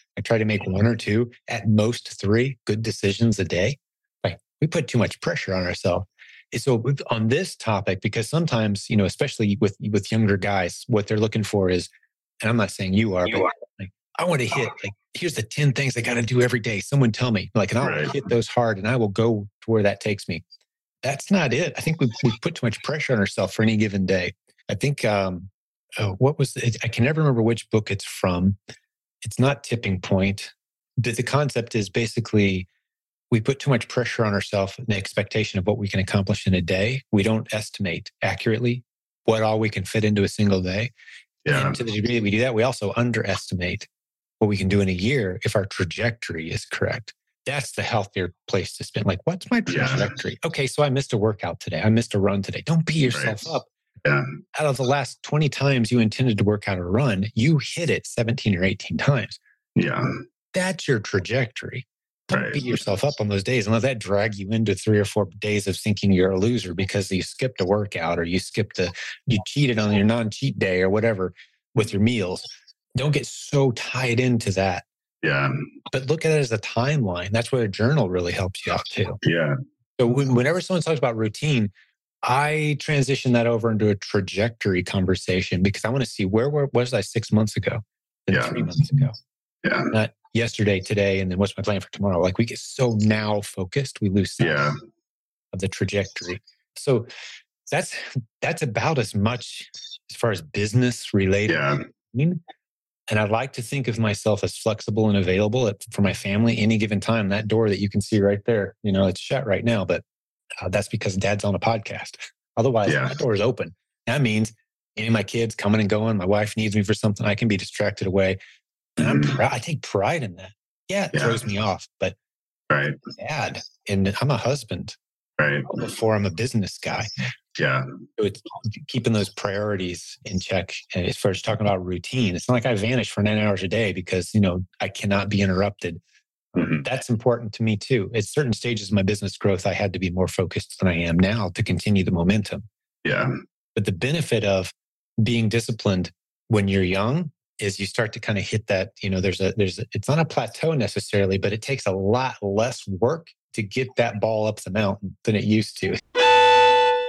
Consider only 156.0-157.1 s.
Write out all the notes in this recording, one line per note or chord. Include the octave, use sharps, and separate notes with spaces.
B4 A5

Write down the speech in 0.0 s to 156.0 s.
I try to make one or two, at most three, good decisions a day. Like we put too much pressure on ourselves. So on this topic, because sometimes you know, especially with with younger guys, what they're looking for is, and I'm not saying you are, you but are. Like, I want to hit like here's the 10 things I got to do every day. Someone tell me, like, and I'll right. hit those hard and I will go to where that takes me. That's not it. I think we we put too much pressure on ourselves for any given day. I think, um, oh, what was it? I can never remember which book it's from. It's not Tipping Point, but the concept is basically we put too much pressure on ourselves and the expectation of what we can accomplish in a day. We don't estimate accurately what all we can fit into a single day. Yeah. And to the degree that we do that, we also underestimate what we can do in a year if our trajectory is correct. That's the healthier place to spend. Like, what's my trajectory? Yeah. Okay, so I missed a workout today. I missed a run today. Don't beat yourself right. up. Yeah. Out of the last 20 times you intended to work out or run, you hit it 17 or 18 times. Yeah. That's your trajectory. Don't right. beat yourself up on those days and let that drag you into three or four days of thinking you're a loser because you skipped a workout or you skipped a, you cheated on your non cheat day or whatever with your meals. Don't get so tied into that. Yeah. But look at it as a timeline. That's where a journal really helps you out too. Yeah. So whenever someone talks about routine, I transition that over into a trajectory conversation because I want to see where, where was I six months ago than yeah. three months ago. Yeah. Not yesterday, today, and then what's my plan for tomorrow? Like we get so now focused, we lose sight yeah. of the trajectory. So that's that's about as much as far as business related. Yeah. And I like to think of myself as flexible and available at, for my family any given time. That door that you can see right there, you know, it's shut right now, but uh, that's because dad's on a podcast. Otherwise, yeah. that door is open. That means any of my kids coming and going, my wife needs me for something, I can be distracted away. And I'm mm-hmm. I take pride in that. Yeah, it yeah. throws me off, but right. dad, and I'm a husband. Right. Before I'm a business guy. Yeah. So it's keeping those priorities in check. And as far as talking about routine, it's not like I vanish for nine hours a day because, you know, I cannot be interrupted. Mm-hmm. That's important to me too. At certain stages of my business growth, I had to be more focused than I am now to continue the momentum. Yeah. But the benefit of being disciplined when you're young is you start to kind of hit that, you know, there's a, there's, a, it's not a plateau necessarily, but it takes a lot less work to get that ball up the mountain than it used to.